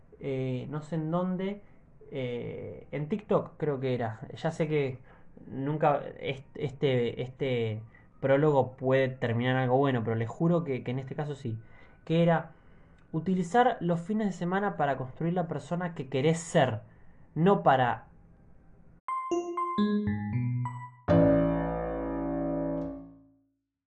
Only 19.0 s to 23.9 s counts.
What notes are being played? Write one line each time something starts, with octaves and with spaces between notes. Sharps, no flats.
C6
F4
C6
G#3
G#2
B2
B5
A1 D5